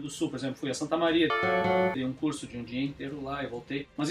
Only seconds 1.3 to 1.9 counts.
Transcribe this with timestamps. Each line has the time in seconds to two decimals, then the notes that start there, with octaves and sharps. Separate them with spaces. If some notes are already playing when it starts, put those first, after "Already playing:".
Already playing: F4 A4 D5
1.43 F#3
1.64 F#3